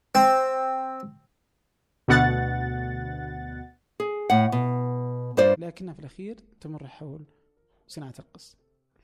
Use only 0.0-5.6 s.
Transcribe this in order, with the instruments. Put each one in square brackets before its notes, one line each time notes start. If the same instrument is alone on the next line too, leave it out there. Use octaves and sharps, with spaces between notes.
[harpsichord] C4
[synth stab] D2 B2 F#5 A6
[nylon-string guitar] G#4
A2 F#5
B2
G2 F4 C5 D5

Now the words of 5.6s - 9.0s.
لكنها في الأخير تمر حول صناعة القصة